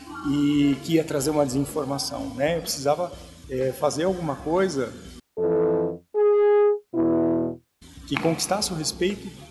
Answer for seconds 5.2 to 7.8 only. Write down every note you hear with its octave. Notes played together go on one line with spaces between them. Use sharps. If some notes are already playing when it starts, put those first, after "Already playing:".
F2 E3 A4
G#4
E2 B2 E4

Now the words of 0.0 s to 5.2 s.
e que ia trazer uma desinformação. Né? Eu precisava é, fazer alguma coisa